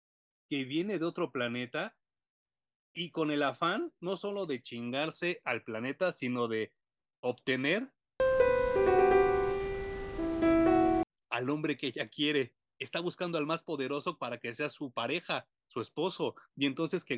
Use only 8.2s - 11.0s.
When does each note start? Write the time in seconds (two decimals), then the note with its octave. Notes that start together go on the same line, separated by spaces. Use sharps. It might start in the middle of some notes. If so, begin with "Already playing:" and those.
Already playing: C5
8.40 B4
8.76 G4
8.86 F#4
8.98 G4
9.11 G4
10.18 E4
10.42 E4
10.66 F#4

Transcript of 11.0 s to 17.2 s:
al hombre que ella quiere. Está buscando al más poderoso para que sea su pareja, su esposo, y entonces que